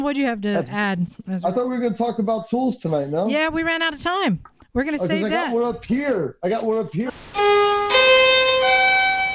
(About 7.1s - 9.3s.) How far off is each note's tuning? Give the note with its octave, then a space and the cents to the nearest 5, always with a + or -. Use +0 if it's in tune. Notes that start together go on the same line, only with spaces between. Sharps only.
G#4 -20
C5 -15
G5 -40